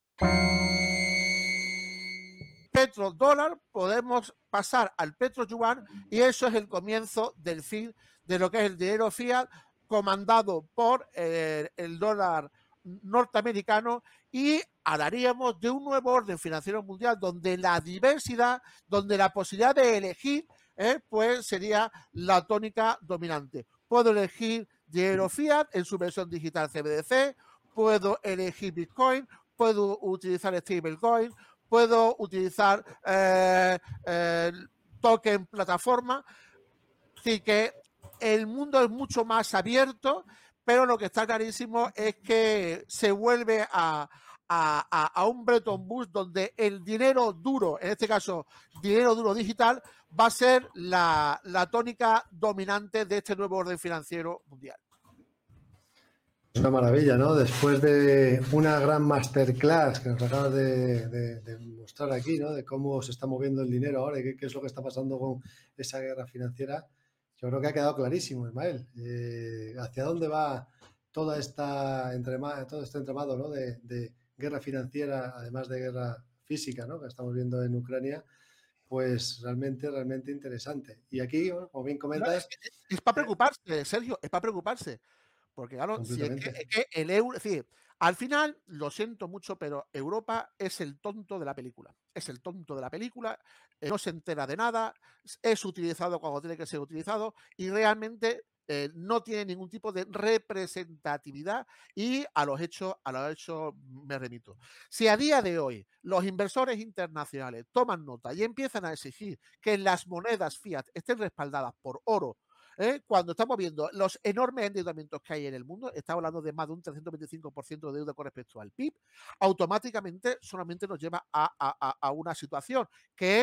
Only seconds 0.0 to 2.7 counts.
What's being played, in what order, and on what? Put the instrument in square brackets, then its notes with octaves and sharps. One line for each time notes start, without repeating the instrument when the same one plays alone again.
[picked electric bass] E2 F3 [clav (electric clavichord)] F#3 D#4 F4 [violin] C7 C#7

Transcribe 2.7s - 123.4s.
petrodólar podemos pasar al petro-yuan y eso es el comienzo del fin de lo que es el dinero fiat comandado por eh, el dólar norteamericano y hablaríamos de un nuevo orden financiero mundial donde la diversidad, donde la posibilidad de elegir, eh, pues sería la tónica dominante. Puedo elegir dinero fiat en su versión digital CBDC, puedo elegir Bitcoin, puedo utilizar stablecoin, puedo utilizar eh, token plataforma. Así que el mundo es mucho más abierto, pero lo que está clarísimo es que se vuelve a, un Bretton Woods donde el dinero duro, en este caso dinero duro digital, va a ser la, tónica dominante de este nuevo orden financiero mundial. Es una maravilla, ¿no? Después de una gran masterclass que nos acabas de, mostrar aquí, ¿no? De cómo se está moviendo el dinero ahora y qué es lo que está pasando con esa guerra financiera yo creo que ha quedado clarísimo, Ismael. Eh, ¿Hacia dónde va toda esta todo este entramado ¿no? de, guerra financiera, además de guerra física, ¿no? que estamos viendo en Ucrania? Pues realmente, realmente interesante. Y aquí, como bien comentas... es, para preocuparse, Sergio, es para preocuparse. Porque claro, si es, que, el euro, es decir, al final, lo siento mucho, pero Europa es el tonto de la película. Es el tonto de la película, eh, no se entera de nada, es utilizado cuando tiene que ser utilizado y realmente eh, no tiene ningún tipo de representatividad y a los hechos, a los hechos me remito. Si a día de hoy los inversores internacionales toman nota y empiezan a exigir que las monedas fiat estén respaldadas por oro, ¿eh? cuando estamos viendo los enormes endeudamientos que hay en el mundo, estamos hablando de más de un 325% de deuda con respecto al PIB, automáticamente solamente nos lleva a, una situación que